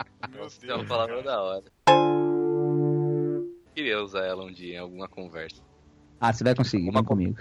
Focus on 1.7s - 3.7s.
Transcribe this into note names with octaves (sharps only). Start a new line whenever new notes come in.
D3 F4 A4 C5 G#5